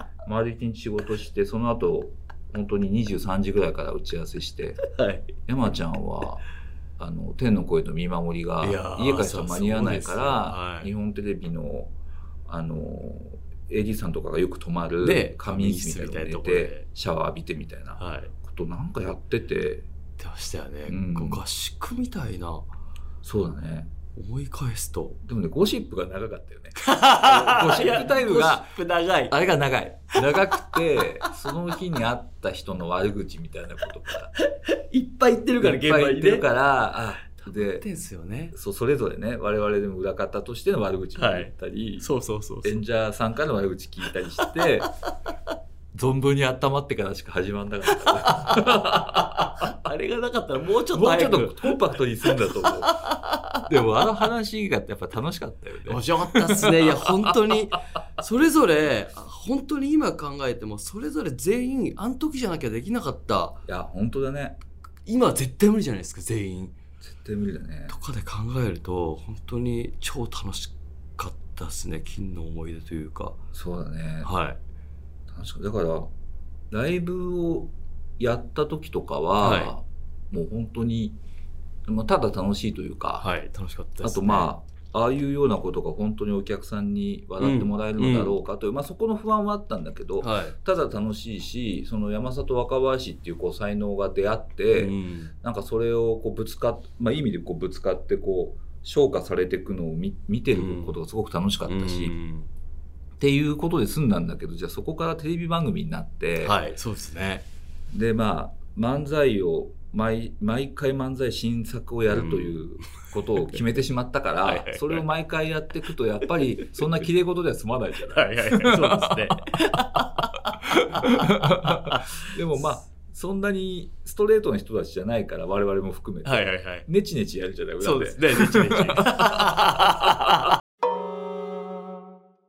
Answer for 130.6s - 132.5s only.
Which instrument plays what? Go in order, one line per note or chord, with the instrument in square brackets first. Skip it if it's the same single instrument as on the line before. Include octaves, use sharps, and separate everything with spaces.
[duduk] F#3 [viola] G4 G#4 [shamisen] B4 [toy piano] D#5 A#5 C#6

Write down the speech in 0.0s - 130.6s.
丸一日仕事して、その後、本当に23時ぐらいから打ち合わせして、はい。山ちゃんは、あの、天の声の見守りが家帰ったら間に合わないから、はい日本テレビの、あの、AD さんとかがよく泊まるね仮眠室みたいなのに寝て、シャワー浴びてみたいなはい。ことなんかやってて、言ってましたよね。うん合宿みたいな、そうだね。思い返すと。でもね、ゴシップが長かったよね。ゴシップタイムが、ゴシップ長い。あれが長い。長くて、その日に会った人の悪口みたいなことが、いっぱい言ってるから、現いっぱい場にね。言ってるから、あ、で、ってんすよね。そう、それぞれね、我々でも裏方としての悪口も言ったり、そうそうそうそう。演者さんからの悪口聞いたりして、存分に温まってからしか始まんなかったか あれがなかったらもうちょら。っともうちょ。っとコンパクトに済んだと思う。でもあの話がやっぱ楽しかったよね。面白かったっすね。いや、本当に、それぞれ、本当に今考えても、それぞれ全員、あの時じゃなきゃできなかった。いや、本当だね。今は絶対無理じゃないですか、全員。絶対無理だねと。かで考えると、本当に超楽しかったですね。金の思い出というか。そうだね。はい。楽しか。だから、ライブをやった時とかは、はもう本当に、まあ、ただ楽しいというか、はい、楽しかったです、あとまあ、ああいうようなことが本当にお客さんに笑ってもらえるのだろうかという、まあそこの不安はあったんだけど、あ、はい。ただ楽しいし、その山里若林っていうこう才能が出会って、うん。なんかそれをこうぶつかっ、まあいい意味でこうぶつかってこう、昇華されていくのを見見てることがすごく楽しかったし、うんっていうことで済んだんだけど、じゃあそこからテレビ番組になって、はい、そうですね。でまあ漫才を毎毎回漫才新作をやるということを決めてしまったか はいはいはいら、それを毎回やっていくと、やっぱり そんな綺麗事では済まないじゃないはいはい、そうですね。でもまあ、そんなにストレートな人たちじゃないから、我々も含めて、はいはいはい。ネチネチやるじゃない、裏で。そうですね、ネチネチ。